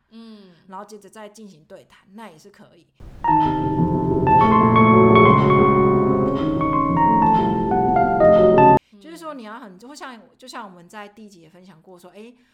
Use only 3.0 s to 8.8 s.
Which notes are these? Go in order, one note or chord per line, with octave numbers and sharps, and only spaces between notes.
A#5
D#3 A5
C3
F#1
F2
C3
F#1
A#1 A5
A3 C#6
C6
A#2
A3 C#6
F#3
A#1
C#6
C#2 C6
F#3
C#6
C#2
F#3
C3
C4
C#4
D#3
D#3 C#6
C#4 C6
F2
A#5
A3
F3 A5
C2
C2
C3 F#5
C3
F5
C3
F1 D#5
F#3
C#3 A5